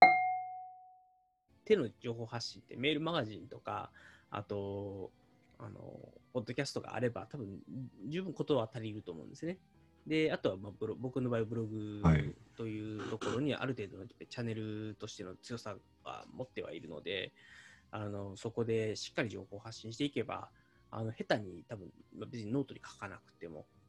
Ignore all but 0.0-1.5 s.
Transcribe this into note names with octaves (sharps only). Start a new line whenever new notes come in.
F#5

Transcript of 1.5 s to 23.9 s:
手の情報発信ってメールマガジンとか、あと、あの、ポッドキャストがあれば、多分十分ことは足りると思うんですね。で、あとは、まあ、ブロ僕の場合、ブログはいというところにある程度のチャンネルとしての強さは持ってはいるので、あのそこでしっかり情報を発信していけば、あの下手に多分、まあ別にノートに書かなくても、